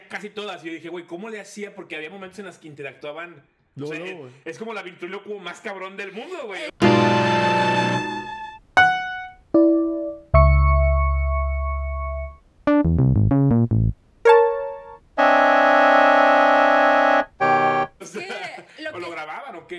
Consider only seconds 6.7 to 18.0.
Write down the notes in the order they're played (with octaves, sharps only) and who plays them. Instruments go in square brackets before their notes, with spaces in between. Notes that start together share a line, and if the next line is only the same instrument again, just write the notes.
[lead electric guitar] B1 D5 [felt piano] G#2 B2 G#3 [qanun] F4 [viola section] A5
[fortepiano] F#5
[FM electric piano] E4 D5
C#2 E5 C#6 C#7
[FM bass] D4
E2
C2
G#1
C#3
A#2
A1
[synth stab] A#4 C#5 A5
[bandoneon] C4 D4 C#5 D#5 E5 G#5
B2 D#3 G4 C#5 G5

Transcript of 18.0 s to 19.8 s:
O sea, que lo o lo que- grababan o qué.